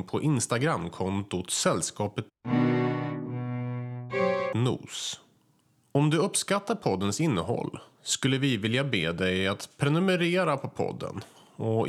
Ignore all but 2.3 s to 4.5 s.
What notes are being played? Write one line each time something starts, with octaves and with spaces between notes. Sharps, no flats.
B2 D#3 B3 D4 F#4
B2
F#3 G4 C5 C#5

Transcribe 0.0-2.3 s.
på Instagramkontot Sällskapet